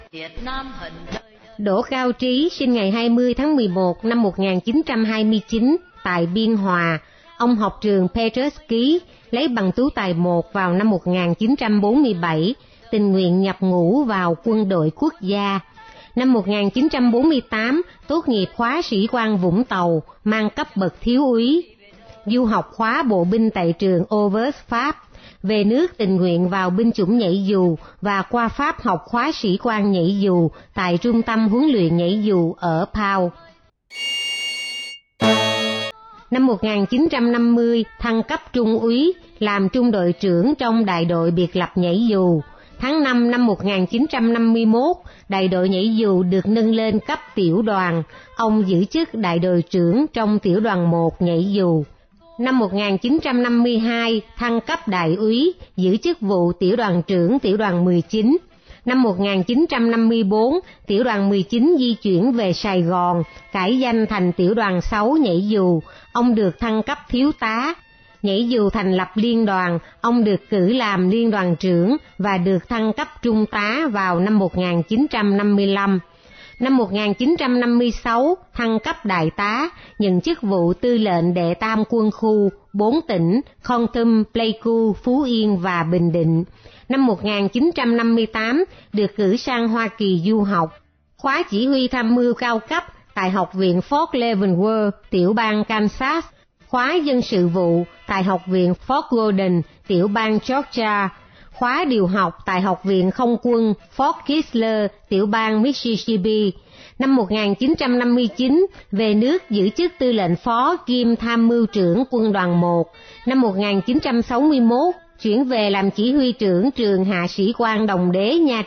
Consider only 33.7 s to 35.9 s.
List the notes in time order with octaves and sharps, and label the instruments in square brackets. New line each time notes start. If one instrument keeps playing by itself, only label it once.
[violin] C#7 F7
[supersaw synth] A2 A3 [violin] C#5 D#5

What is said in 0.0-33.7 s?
Đỗ Cao Trí sinh ngày 20 tháng 11 năm 1929 tại Biên Hòa. Ông học trường Petrus lấy bằng tú tài 1 vào năm 1947, tình nguyện nhập ngũ vào quân đội quốc gia. Năm 1948, tốt nghiệp khóa sĩ quan Vũng Tàu, mang cấp bậc thiếu úy. Du học khóa bộ binh tại trường Overs Pháp, về nước tình nguyện vào binh chủng nhảy dù và qua Pháp học khóa sĩ quan nhảy dù tại trung tâm huấn luyện nhảy dù ở Pau.